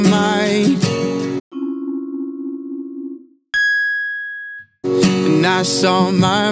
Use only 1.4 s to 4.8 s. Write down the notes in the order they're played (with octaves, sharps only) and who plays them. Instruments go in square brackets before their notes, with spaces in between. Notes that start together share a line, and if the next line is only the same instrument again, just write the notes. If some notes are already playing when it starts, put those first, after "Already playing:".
[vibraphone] C4 C#4 E4 F4
[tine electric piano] G#6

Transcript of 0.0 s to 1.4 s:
might,